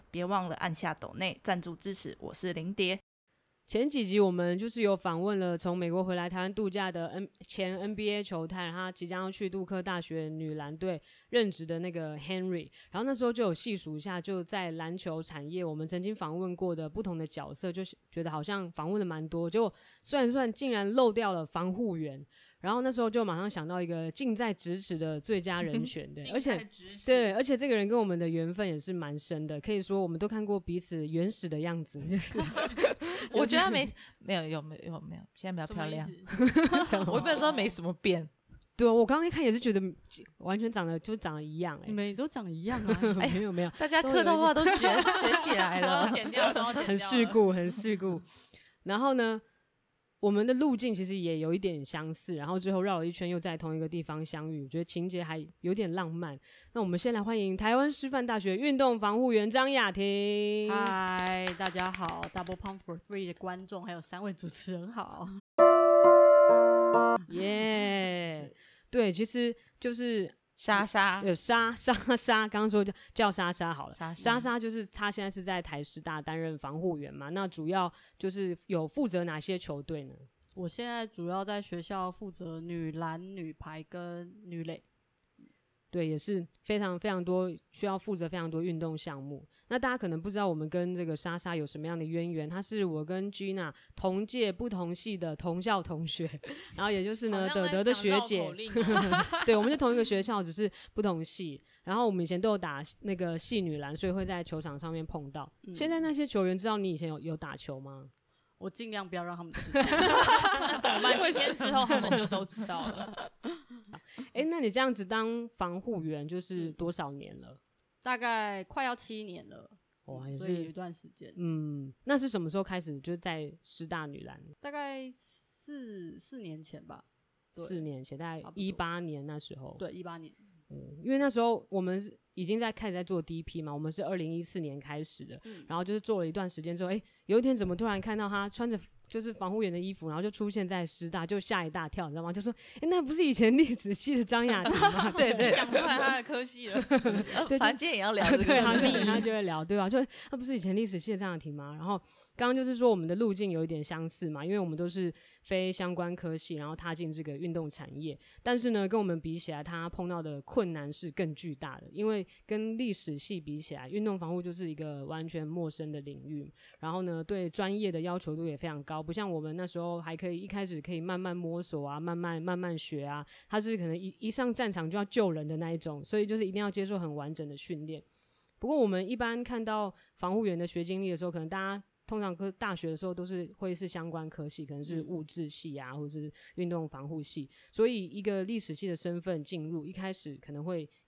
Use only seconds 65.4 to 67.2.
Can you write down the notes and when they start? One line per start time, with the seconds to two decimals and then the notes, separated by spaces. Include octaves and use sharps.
65.58 F4 D5 E5
66.04 F4
66.49 A#3
66.93 A#3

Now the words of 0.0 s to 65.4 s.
别忘了按下抖内赞助支持。我是林蝶。前几集我们就是有访问了从美国回来台湾度假的 N 前 NBA 球探，他即将要去杜克大学女篮队任职的那个 Henry，然后那时候就有细数一下，就在篮球产业我们曾经访问过的不同的角色，就是觉得好像访问的蛮多，结果算一算竟然漏掉了防护员，然后那时候就马上想到一个近在咫尺的最佳人选的，而且对，而且这个人跟我们的缘分也是蛮深的，可以说我们都看过彼此原始的样子，就是我觉得没没有有没有有没有，现在比较漂亮。亮 我不能说没什么变，对，我刚刚一看也是觉得完全长得就长得一样、欸，你们都长一样啊。哎，没有没有，大家客套话都学学起来了。剪掉，然后剪很世故，很世故。然后呢，我们的路径其实也有一点相似，然后最后绕了一圈又在同一个地方相遇，我觉得情节还有点浪漫。那我们先来欢迎台湾师范大学运动防护员张雅婷，嗨，大家好，Double Pump for Three 的观众还有三位主持人好。